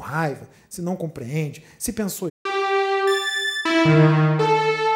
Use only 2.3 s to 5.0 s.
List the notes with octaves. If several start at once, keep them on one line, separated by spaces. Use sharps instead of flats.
G4
A6
E4
D#3
A4